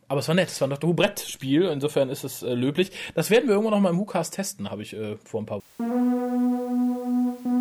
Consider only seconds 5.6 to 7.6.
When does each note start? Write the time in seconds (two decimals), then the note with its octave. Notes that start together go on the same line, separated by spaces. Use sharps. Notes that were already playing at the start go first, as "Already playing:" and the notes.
5.80 A#3
5.91 B3
7.45 B3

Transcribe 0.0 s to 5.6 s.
Aber es war nett. Es war ein Doctor Who-Brettspiel. Insofern ist es äh, löblich. Das werden wir irgendwann noch mal im WhoCast testen, habe ich äh, vor ein paar